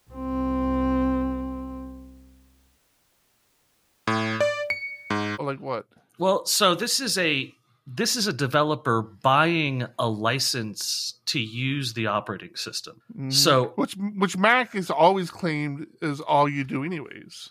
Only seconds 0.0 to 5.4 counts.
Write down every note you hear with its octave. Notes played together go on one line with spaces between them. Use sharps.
C2 C4
A2
D5
C#7
G#2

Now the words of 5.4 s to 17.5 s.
Like what? Well, so this is a this is a developer buying a license to use the operating system. So Which which Mac is always claimed is all you do, anyways.